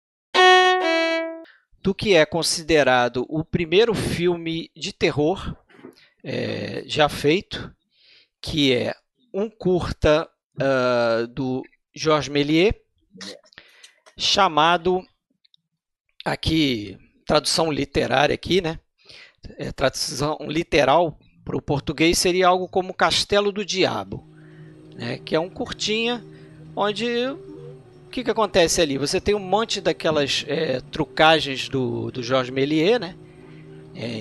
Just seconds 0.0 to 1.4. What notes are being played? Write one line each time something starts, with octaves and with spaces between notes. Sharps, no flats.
F#4
E4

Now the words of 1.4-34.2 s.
do que é considerado o primeiro filme de terror é, já feito, que é um curta uh, do Georges Méliès, chamado, aqui, tradução literária aqui, né, é, tradução literal para o português seria algo como Castelo do Diabo né, que é um curtinha, onde o que, que acontece ali? Você tem um monte daquelas é, trucagens do, do Jorge Méliès, né? É,